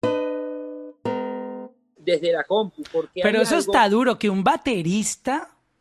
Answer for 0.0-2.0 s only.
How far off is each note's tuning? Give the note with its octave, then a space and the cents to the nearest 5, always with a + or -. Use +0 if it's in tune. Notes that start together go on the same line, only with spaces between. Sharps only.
D4 +30 B4 +25 D#5 +0
G#3 +0 B3 +40 A#4 +0